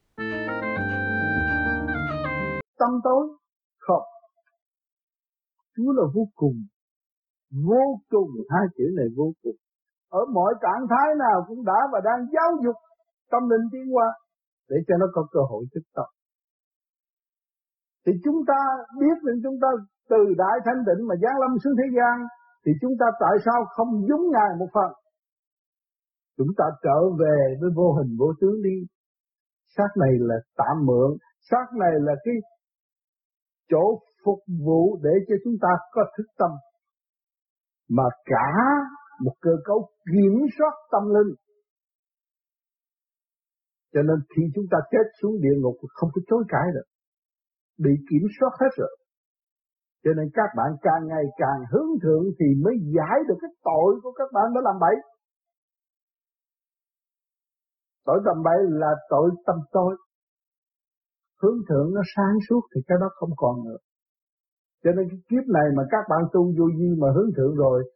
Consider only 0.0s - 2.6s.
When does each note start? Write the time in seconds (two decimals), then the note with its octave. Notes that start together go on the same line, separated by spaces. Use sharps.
0.18 A2 A4
0.32 D#4
0.47 C4 A#4
0.61 A3 C5
0.76 G2 G5
0.91 C4
1.06 A3
1.21 D#3
1.36 D#2
1.50 D4
1.65 A#3
1.80 D#3
1.88 G5
1.94 D3 F5
2.09 D#4 D#5
2.24 C4 C5
2.39 G3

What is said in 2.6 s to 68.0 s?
tâm tối không Chúa là vô cùng vô cùng, hai chữ này vô cùng. Ở mọi trạng thái nào cũng đã và đang giáo dục tâm linh tiến hóa để cho nó có cơ hội thức tập. Thì chúng ta biết rằng chúng ta từ đại thanh định mà giáng lâm xuống thế gian, thì chúng ta tại sao không giống ngài một phần? Chúng ta trở về với vô hình, vô tướng đi. Xác này là tạm mượn, xác này là cái chỗ phục vụ để cho chúng ta có thức tâm. Mà cả một cơ cấu kiểm soát tâm linh. Cho nên khi chúng ta chết xuống địa ngục không có chối cãi được. Bị kiểm soát hết rồi. Cho nên các bạn càng ngày càng hướng thượng thì mới giải được cái tội của các bạn đã làm bậy. Tội tầm bậy là tội tâm tối. Hướng thượng nó sáng suốt thì cái đó không còn nữa cho nên cái kiếp này mà các bạn tu vô vi mà hướng thượng rồi